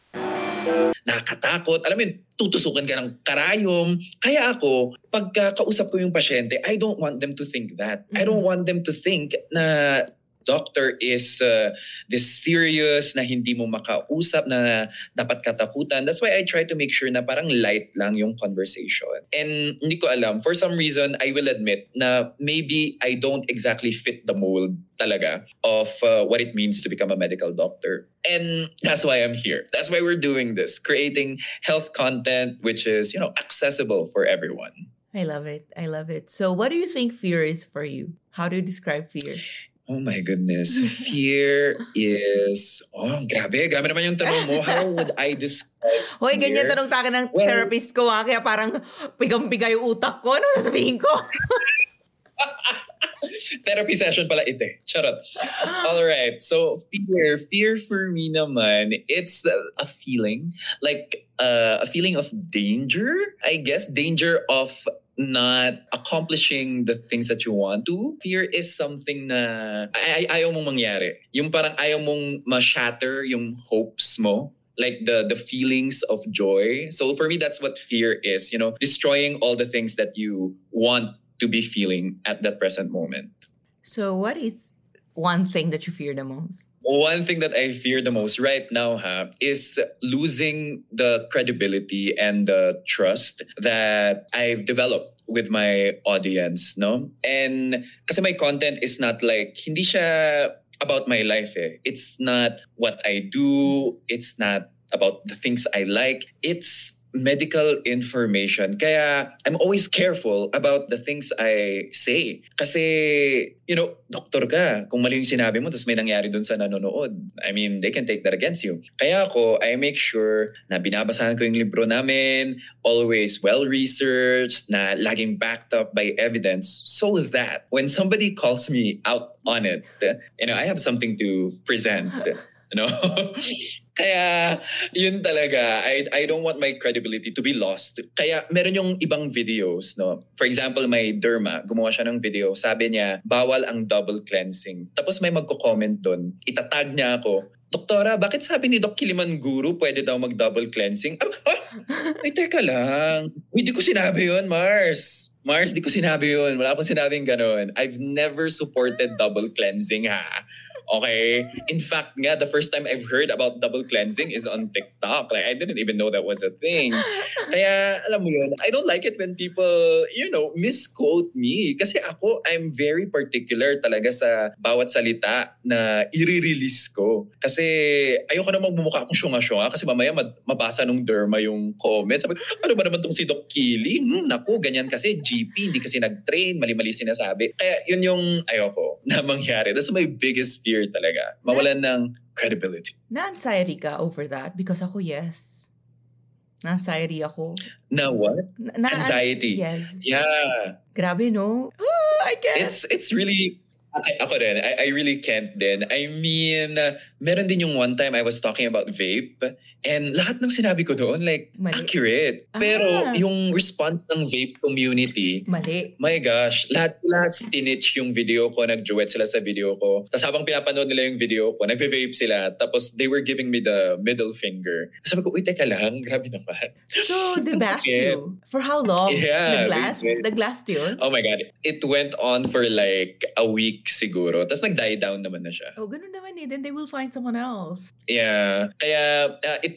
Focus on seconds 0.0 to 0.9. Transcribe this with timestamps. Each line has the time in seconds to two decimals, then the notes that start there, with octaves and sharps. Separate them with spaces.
0.15 G2 B2 D#3 F#4
0.36 G#2 F4 D5
0.66 A2 E4 B4 E5 G6
0.79 F#4